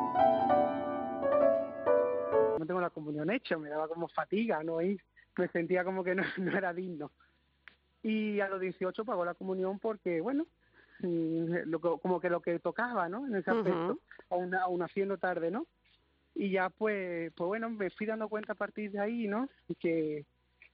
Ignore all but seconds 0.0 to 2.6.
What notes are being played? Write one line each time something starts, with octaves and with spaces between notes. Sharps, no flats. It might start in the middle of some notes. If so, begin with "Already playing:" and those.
Already playing: F#5 A5 B5
F#5
E5 G5
G5
D5 F#5
C#5
D5
C#5 E5
B4 D5
A4 C#5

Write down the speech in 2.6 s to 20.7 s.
no tengo la comunión hecha, me daba como fatiga no me sentía como que no, no era digno. Y a los 18 pagó la comunión porque, bueno, lo, como que lo que tocaba, ¿no? En ese aspecto, aún, aún haciendo tarde, ¿no? Y ya pues, pues bueno, me fui dando cuenta a partir de ahí, ¿no? Que,